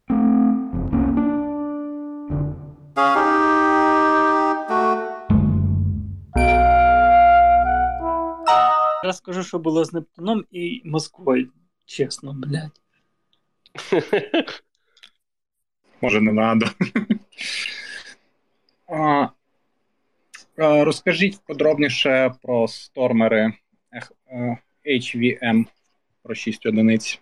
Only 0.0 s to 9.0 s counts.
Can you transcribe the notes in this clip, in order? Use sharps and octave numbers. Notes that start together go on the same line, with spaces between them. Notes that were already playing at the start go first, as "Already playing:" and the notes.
A3 C4
F#1 F2
C2 A#3 C#4
D4
F1 D3
C#4 G#4 F5
D#4 G4
A3 F#4
F#1 D2 G#3
B1 F5 D7
F#5
E4
D#5 F#5 A#5 E6